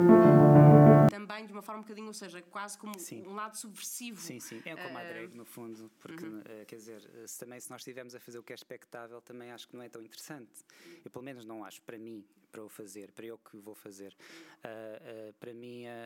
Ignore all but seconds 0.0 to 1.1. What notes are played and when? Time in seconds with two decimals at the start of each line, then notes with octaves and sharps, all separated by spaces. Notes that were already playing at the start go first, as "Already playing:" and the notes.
Already playing: F3
0.09 A3
0.24 D3
0.40 D3
0.55 D3
0.71 A3
0.86 A3